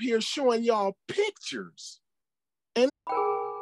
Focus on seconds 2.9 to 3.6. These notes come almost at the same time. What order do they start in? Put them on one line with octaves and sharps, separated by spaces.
B5 G5 A#4 G#5 G#4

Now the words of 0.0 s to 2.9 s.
here showing y'all pictures and